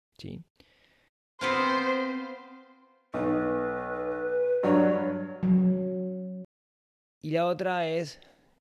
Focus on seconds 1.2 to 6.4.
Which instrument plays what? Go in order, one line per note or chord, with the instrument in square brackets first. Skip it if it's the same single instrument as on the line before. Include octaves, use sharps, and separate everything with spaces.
[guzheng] B3 C4 F4 [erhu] C5
[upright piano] B1 [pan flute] B4
[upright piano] G2 F#3 [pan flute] C#5
[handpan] F#3